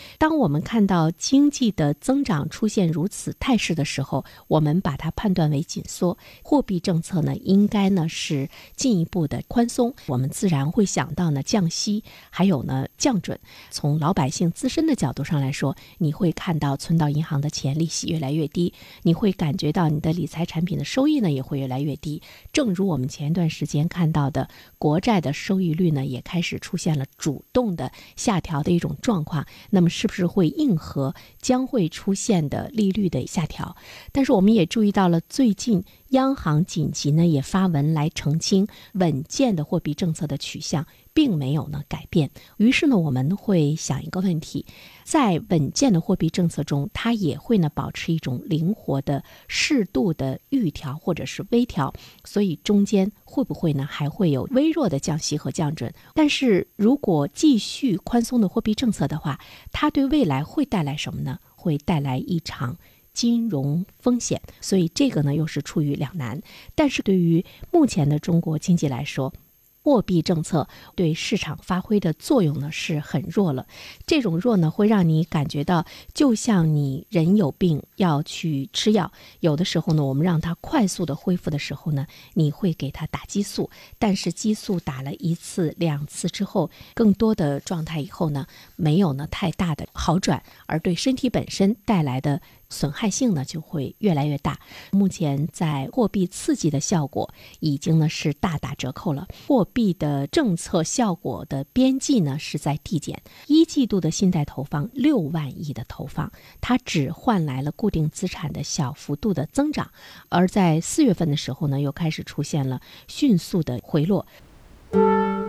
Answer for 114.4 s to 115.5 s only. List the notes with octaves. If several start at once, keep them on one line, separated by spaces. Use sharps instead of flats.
G3 A4